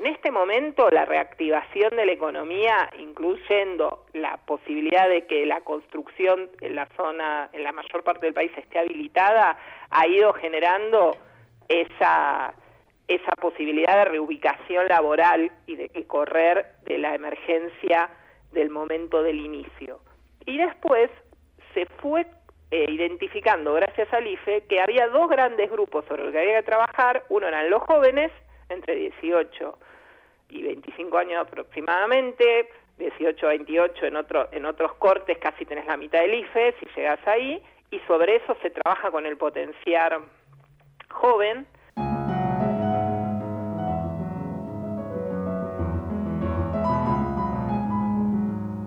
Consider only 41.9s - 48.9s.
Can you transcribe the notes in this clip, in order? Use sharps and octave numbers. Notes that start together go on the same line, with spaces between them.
C#2 G#5
C#2
F#3 F#5
B2
G#3 E5
E5
G#2
F#5
G#2 E5
G#3
G#2
G#2
G#3
E3
F#5
E2 E5
E2
F#3
C#3
G#3
G#2
G#2 E5
G#3 C#5
F#3 B4
C#5
F#2
F#2 E5
F#3
E2
E2
G#3
E3
E2 C#5
E2
G#3 E5
B5
B2
B5
C#2 B5
C#2
F#3 B5
B2
G#3 G#5
G#5
G#2
B5
G#2 G#5
G#3
F#3
G#2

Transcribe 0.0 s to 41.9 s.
En este momento, la reactivación de la economía, incluyendo la posibilidad de que la construcción en la zona, en la mayor parte del país esté habilitada, ha ido generando esa esa posibilidad de reubicación laboral y de que correr de la emergencia del momento del inicio. Y después se fue eh, identificando, gracias al IFE, que había dos grandes grupos sobre los que había que trabajar. Uno eran los jóvenes, entre 18 y 25 años aproximadamente, 18 a 28 en, otro, en otros cortes casi tenés la mitad del IFE, si llegas ahí, y sobre eso se trabaja con el potenciar joven,